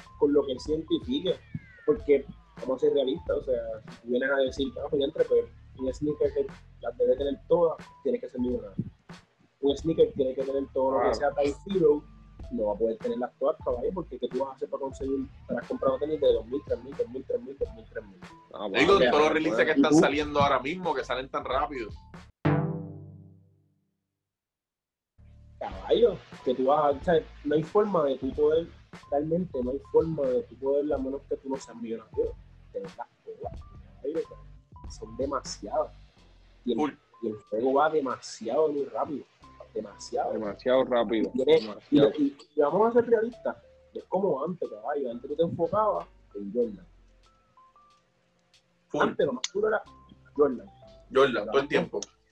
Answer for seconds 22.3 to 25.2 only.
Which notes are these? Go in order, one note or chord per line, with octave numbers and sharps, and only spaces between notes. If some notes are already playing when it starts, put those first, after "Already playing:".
G2 D3 E3